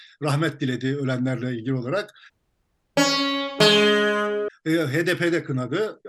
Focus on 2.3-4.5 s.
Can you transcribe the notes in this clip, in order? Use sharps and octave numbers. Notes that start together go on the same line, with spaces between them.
C#4
G#3